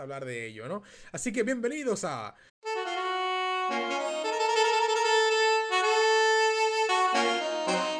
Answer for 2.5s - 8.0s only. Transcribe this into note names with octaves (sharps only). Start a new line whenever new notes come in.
A4
F#4
F4
F#4
A#3 C#4 F4
C#4
D#4
A4
A#4
A4
A#4
A4
A#4
A4
A#4
A4
A#4
A4
A4
F#4
A4
F#4
F#4
A#3 C#4 F4
D#4
F#3 C4 D#4